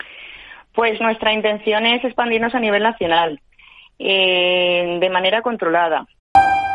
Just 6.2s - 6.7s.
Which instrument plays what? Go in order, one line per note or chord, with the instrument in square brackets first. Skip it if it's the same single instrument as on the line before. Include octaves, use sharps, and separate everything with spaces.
[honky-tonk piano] G5